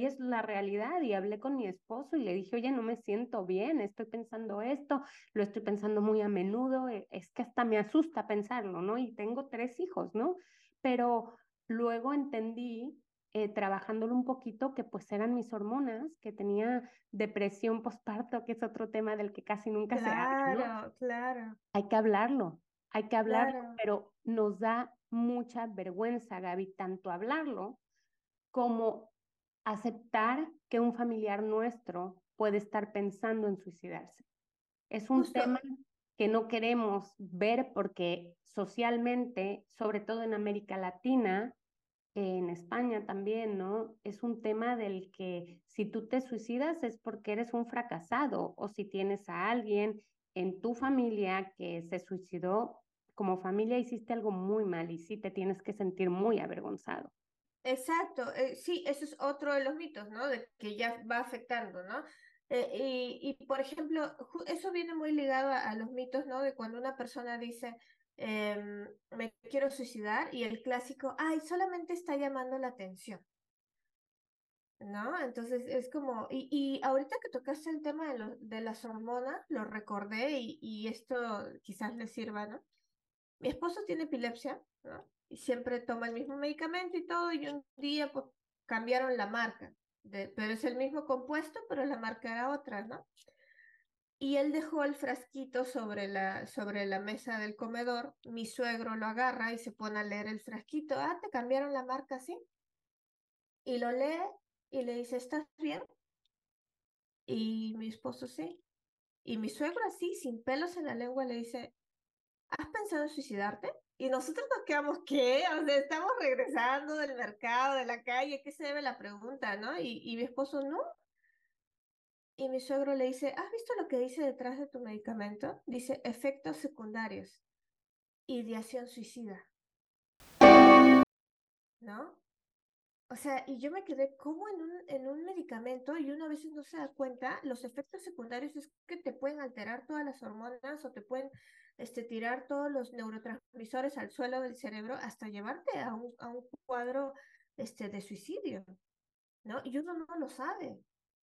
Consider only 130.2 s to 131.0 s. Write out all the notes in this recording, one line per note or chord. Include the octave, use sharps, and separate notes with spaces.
G#2 C4 E4 F#4 G4 D5 C#6 C#7